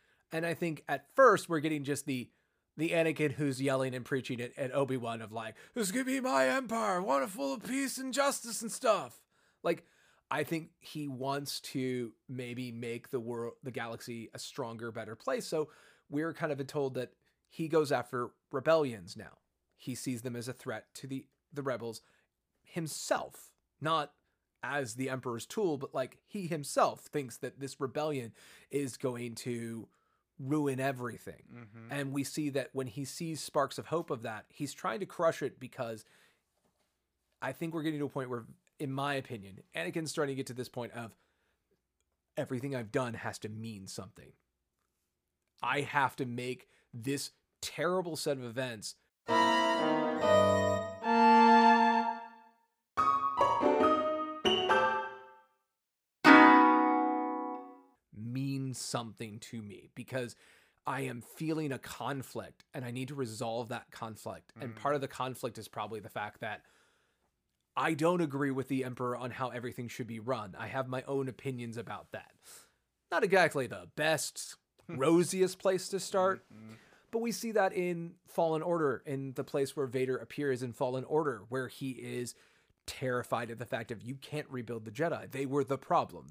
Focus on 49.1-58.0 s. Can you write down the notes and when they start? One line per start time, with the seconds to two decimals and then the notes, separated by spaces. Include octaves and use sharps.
49.28 A#3 C4 E4 F4 A#5 B5 F6
49.78 D#3 B3
50.21 G2 A3 D4 B4 D#5 A#6
51.05 A#3 A5
52.97 C#6 D#6
53.37 C#5 A#5 B5
53.61 C4 D4 F#4 A4
53.80 D#4 D#6
54.44 A3 F#4 F7 F#7
54.69 G4 C5 A5 D6 E6 G6
56.25 B3 C#4 D#4 F#4